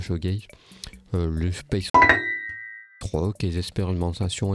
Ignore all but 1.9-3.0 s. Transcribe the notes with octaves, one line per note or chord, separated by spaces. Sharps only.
B5
B6
A#6